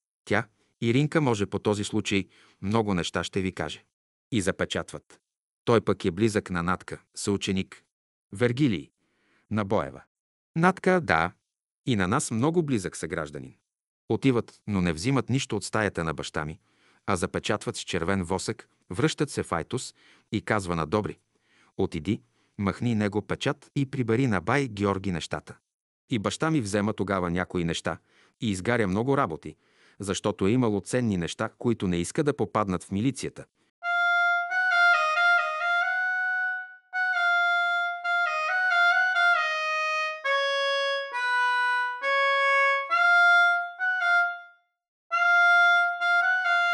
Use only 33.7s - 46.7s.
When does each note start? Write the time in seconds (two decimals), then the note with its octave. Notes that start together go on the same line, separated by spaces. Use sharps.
33.84 F5
34.50 F#5
34.71 F5
34.94 D#5
35.16 F5
35.38 D#5
35.60 F5
35.82 F#5
36.94 F#5
37.16 F5
38.04 F5
38.26 D#5
38.48 F#5
38.71 F5
38.92 F#5
39.15 F5
39.36 D#5
40.25 C#5
41.13 B4
42.02 C#5
42.90 F5
43.79 F#5
44.01 F5
45.12 F5
46.01 F5
46.22 F#5
46.45 F5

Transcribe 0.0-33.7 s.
Тя, Иринка, може по този случай много неща ще ви каже. И запечатват. Той пък е близък на Натка, съученик. Вергилий. На Боева. Натка, да. И на нас много близък съгражданин. Отиват, но не взимат нищо от стаята на баща ми, а запечатват с червен восък, връщат се в Айтос и казва на Добри. Отиди, махни него печат и прибери на бай Георги нещата. И баща ми взема тогава някои неща и изгаря много работи, защото е имало ценни неща, които не иска да попаднат в милицията,